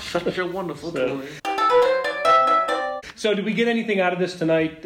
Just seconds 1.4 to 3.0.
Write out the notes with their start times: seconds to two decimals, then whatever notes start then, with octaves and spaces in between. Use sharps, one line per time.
1.45 G4
1.58 A4
1.70 B4
1.82 F#3 C5
2.04 F#3 D5
2.25 C4 E5
2.47 F#3 E5
2.68 C4 D5